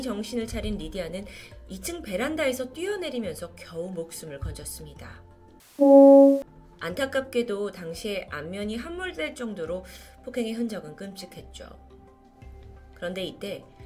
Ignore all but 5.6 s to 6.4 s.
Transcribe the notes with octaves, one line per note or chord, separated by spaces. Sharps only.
C#4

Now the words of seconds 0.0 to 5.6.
정신을 차린 리디아는 2층 베란다에서 뛰어내리면서 겨우 목숨을 건졌습니다.